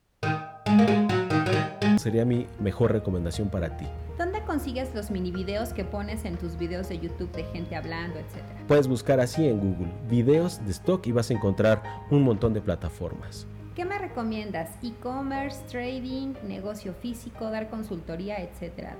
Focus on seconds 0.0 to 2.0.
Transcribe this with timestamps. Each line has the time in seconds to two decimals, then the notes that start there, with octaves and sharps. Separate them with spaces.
0.23 D#3
0.66 G#3
0.79 A#3
0.88 G#3
1.09 F#3
1.30 D#3
1.46 F#3
1.53 D#3
1.82 G#3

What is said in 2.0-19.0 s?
sería mi mejor recomendación para ti. ¿Dónde consigues los mini videos que pones en tus videos de YouTube de gente hablando, etcétera? Puedes buscar así en Google videos de stock y vas a encontrar un montón de plataformas. ¿Qué me recomiendas? E-commerce, trading, negocio físico, dar consultoría, etcétera.